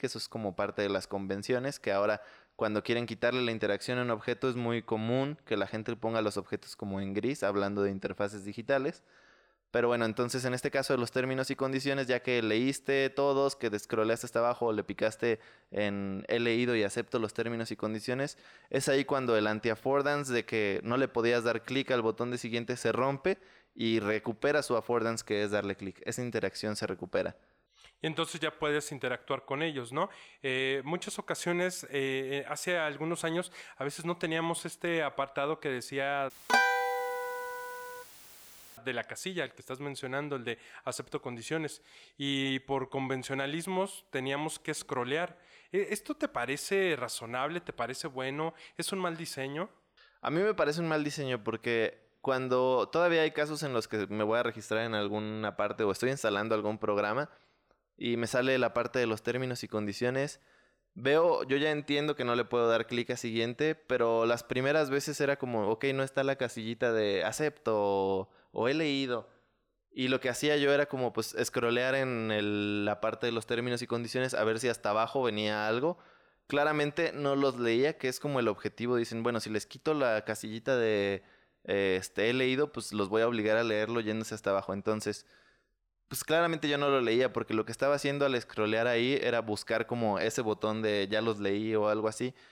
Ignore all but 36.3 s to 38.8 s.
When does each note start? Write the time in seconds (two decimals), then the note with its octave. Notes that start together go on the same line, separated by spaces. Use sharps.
36.50 B4 G5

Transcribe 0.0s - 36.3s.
Eso es como parte de las convenciones, que ahora cuando quieren quitarle la interacción a un objeto es muy común que la gente ponga los objetos como en gris, hablando de interfaces digitales. Pero bueno, entonces en este caso de los términos y condiciones, ya que leíste todos, que descroleaste hasta abajo o le picaste en he leído y acepto los términos y condiciones, es ahí cuando el anti-affordance de que no le podías dar clic al botón de siguiente se rompe y recupera su affordance que es darle clic. Esa interacción se recupera y entonces ya puedes interactuar con ellos, ¿no? Eh, muchas ocasiones, eh, hace algunos años, a veces no teníamos este apartado que decía